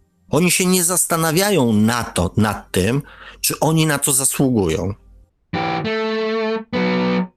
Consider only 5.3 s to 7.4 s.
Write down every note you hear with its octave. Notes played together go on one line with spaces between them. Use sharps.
E3 G4
A3
F#3 B3